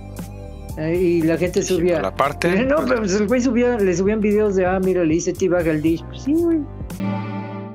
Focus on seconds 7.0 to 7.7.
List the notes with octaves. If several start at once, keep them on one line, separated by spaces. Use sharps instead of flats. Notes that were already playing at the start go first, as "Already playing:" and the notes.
Already playing: A2 G3 D4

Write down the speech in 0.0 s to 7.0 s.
Eh, Y la gente Sí, subía. la parte. No, pero pues el güey subía, le subían videos de, ah, mira, le hice T-Bag al dish. Pues sí, güey.